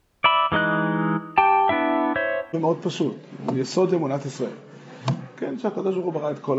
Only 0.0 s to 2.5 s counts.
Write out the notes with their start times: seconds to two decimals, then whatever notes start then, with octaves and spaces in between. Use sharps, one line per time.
0.24 D5 E5 B5
0.52 E3 G#3 D#4 D#5 F#6
1.38 G4 G5 A5
1.69 B3 D4 E4 E5
2.16 C5 C#5 E5